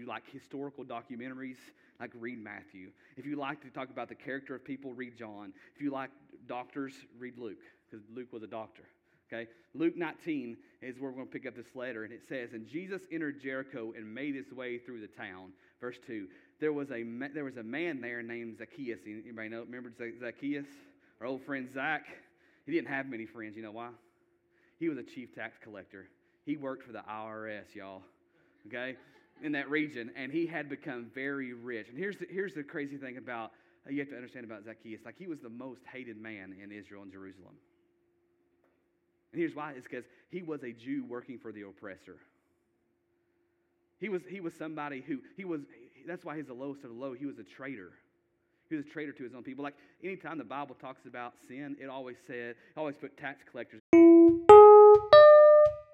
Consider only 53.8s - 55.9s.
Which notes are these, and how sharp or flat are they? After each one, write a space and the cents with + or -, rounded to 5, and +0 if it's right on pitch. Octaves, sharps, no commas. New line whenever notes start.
E4 +30
G#4 +15
D5 +40